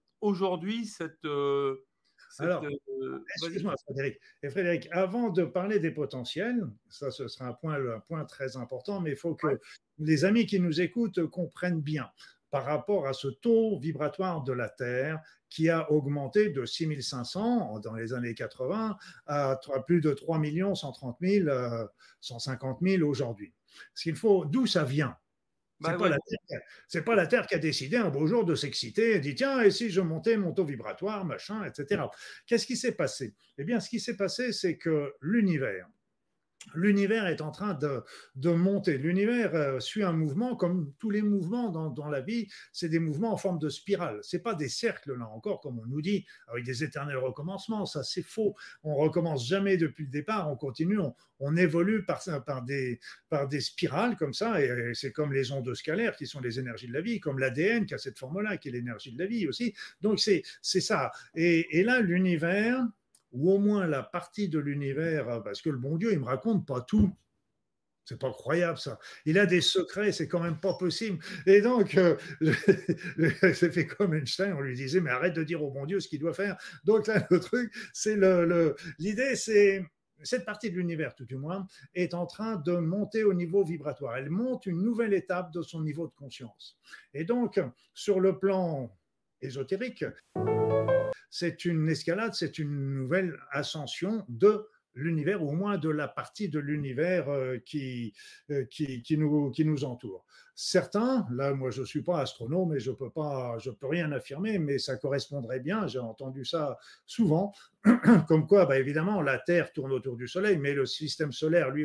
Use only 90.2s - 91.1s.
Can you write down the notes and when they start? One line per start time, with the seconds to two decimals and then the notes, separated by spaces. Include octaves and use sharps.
90.35 A2 E3 F#4
90.47 A4
90.58 A4
90.70 C#5
90.88 C5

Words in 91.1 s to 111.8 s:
c'est une escalade, c'est une nouvelle ascension de l'univers, ou au moins de la partie de l'univers euh, qui, euh, qui, qui, nous, qui nous entoure. Certains, là, moi, je ne suis pas astronome et je peux pas, je peux rien affirmer, mais ça correspondrait bien. J'ai entendu ça souvent, comme quoi, bah, évidemment, la Terre tourne autour du Soleil, mais le système solaire, lui